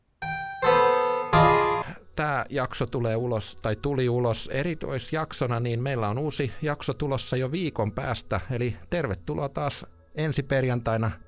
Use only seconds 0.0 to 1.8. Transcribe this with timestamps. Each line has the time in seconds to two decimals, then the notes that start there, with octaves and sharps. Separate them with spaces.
0.22 G5
0.62 B3 A4 C5
1.33 F4 G#4 D5 D#5 A5 B5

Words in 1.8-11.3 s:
tämä jakso tulee ulos, tai tuli ulos eritoisjaksona, niin meillä on uusi jakso tulossa jo viikon päästä. Eli tervetuloa taas ensi perjantaina